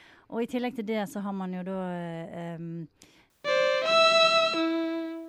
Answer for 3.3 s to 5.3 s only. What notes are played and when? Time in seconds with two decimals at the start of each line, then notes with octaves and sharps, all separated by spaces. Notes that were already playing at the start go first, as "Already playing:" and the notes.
3.45 C5 D5
3.84 E5 E6
4.56 E4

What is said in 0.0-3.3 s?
Og i tillegg til det så har man jo da um,